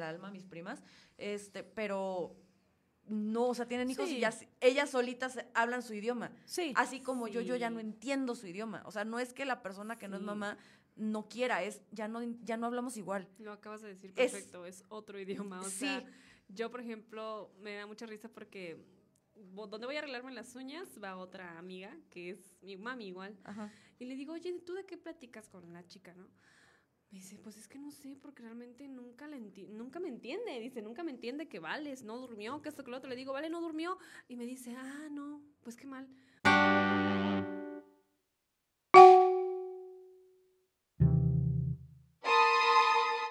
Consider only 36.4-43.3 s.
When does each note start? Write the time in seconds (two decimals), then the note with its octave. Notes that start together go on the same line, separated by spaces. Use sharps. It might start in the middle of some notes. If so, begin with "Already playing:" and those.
36.45 G2 D4 F#4 G4
38.94 F#4 F#5 G5
41.00 D#2 C3 E3
42.24 A#4 A5 B5 C6 D#6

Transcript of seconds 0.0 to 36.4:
alma, mis primas, este, pero no, o sea, tienen hijos y ellas solitas hablan su idioma. Sí. Así como yo, yo ya no entiendo su idioma. O sea, no es que la persona que no es mamá no quiera, es ya no, ya no hablamos igual. Lo acabas de decir perfecto, es, otro idioma. O sea, yo, por ejemplo, me da mucha risa porque donde voy a arreglarme las uñas va otra amiga, que es mi mami igual. Y le digo, oye, ¿tú de qué platicas con la chica, no? Me dice, pues es que no sé, porque realmente nunca, le nunca me entiende. Dice, nunca me entiende que Vales no durmió, que esto, que lo otro. Le digo, Vale, no durmió. Y me dice, ah, no, pues qué mal